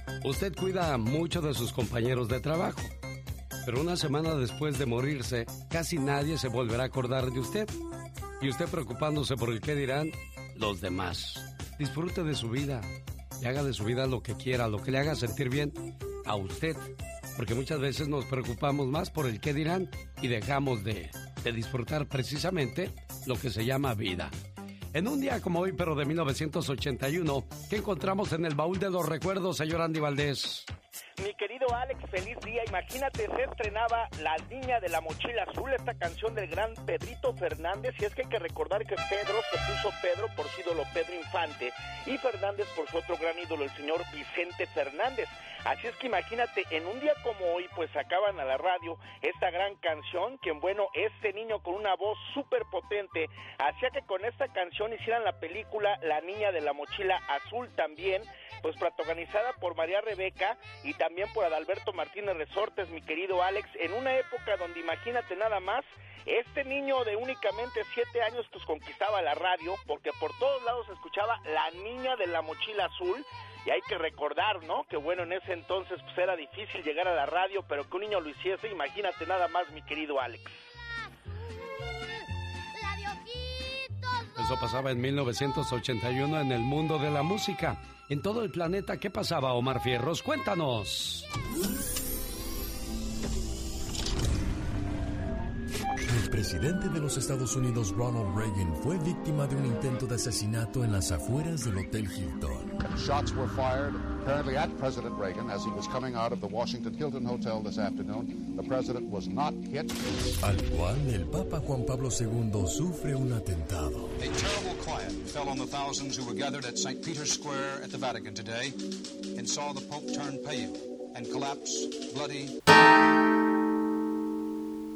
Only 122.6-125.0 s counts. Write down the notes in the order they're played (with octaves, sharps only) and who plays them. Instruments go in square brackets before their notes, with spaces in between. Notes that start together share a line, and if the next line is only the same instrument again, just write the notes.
[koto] A3 D#4 G4